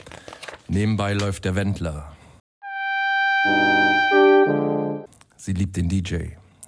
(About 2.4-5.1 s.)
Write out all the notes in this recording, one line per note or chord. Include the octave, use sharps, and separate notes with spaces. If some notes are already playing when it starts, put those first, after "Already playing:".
G5
G2 B2 D#4
D4 G4
D3 F3 G#3